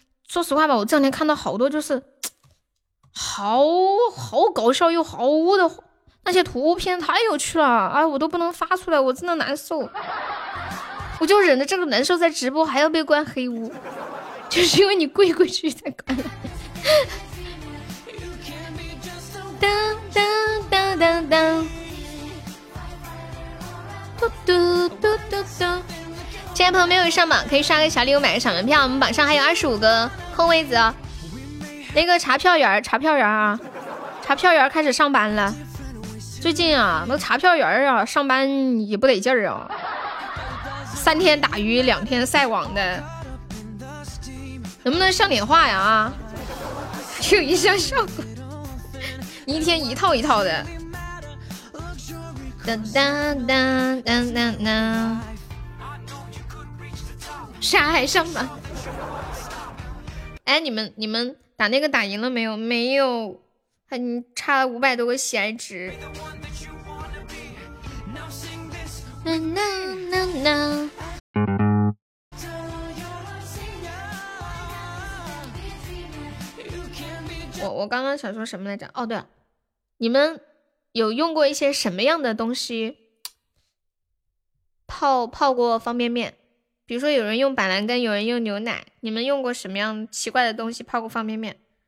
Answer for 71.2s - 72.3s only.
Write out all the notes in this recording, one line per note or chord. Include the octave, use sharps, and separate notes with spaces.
G#2
G2
G#2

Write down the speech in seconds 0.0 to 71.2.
说实话吧，我这两天看到好多就是。好好搞笑又好污的那些图片太有趣了，哎，我都不能发出来，我真的难受。我就忍着这个难受，在直播还要被关黑屋，就是因为你规规矩矩才关。当当当当当，嘟嘟嘟嘟嘟。亲爱的朋友没有上榜，可以刷个小礼物，买个小门票。我们榜上还有二十五个空位子哦。那个查票员，查票员啊，查票员开始上班了。最近啊，那查票员啊，上班也不得劲儿啊，三天打鱼两天晒网的，能不能像点话呀啊？有一下效果，一天一套一套的。哒哒哒哒哒哒，啥还上班？哎，你们你们。打那个打赢了没有？没有，还差了五百多个喜爱值。